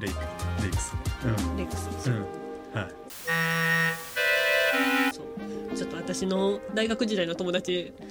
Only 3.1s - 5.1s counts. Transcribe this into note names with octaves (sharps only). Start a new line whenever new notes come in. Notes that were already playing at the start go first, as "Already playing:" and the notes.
E3 A#6
B4 C5 D5 E5
C4 C#4 B4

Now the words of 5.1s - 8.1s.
そう。ちょっと私の大学時代の友達